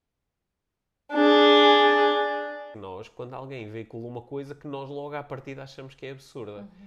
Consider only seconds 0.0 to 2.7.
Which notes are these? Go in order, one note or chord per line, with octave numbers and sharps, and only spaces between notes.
D4 G#4